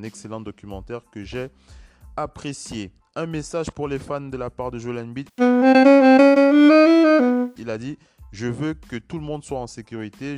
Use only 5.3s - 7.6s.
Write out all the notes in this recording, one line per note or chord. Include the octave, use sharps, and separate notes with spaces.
B3
C4
C4
C#4
C4
C#4
C#4
D4
D#4
E4
D#4
B3